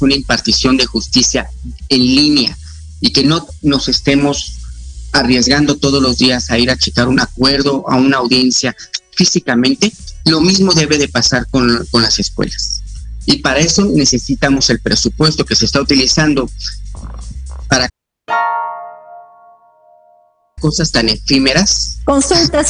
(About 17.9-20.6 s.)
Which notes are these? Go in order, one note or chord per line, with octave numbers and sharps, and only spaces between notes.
D#5 F5 A5 A#5 C#6 F6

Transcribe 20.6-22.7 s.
cosas tan efímeras. Consultas